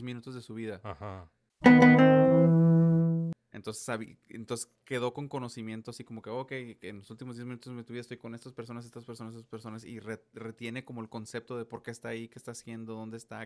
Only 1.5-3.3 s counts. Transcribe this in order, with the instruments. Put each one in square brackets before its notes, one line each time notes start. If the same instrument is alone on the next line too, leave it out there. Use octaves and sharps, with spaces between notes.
[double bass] D#3 [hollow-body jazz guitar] B3
[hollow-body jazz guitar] B3
C4
[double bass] E3